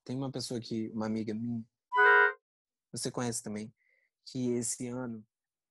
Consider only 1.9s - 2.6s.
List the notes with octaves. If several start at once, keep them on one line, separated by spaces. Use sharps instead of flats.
G#4 A#4 C5 F#5 B5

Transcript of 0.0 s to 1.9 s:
Tem uma pessoa que, uma amiga minha,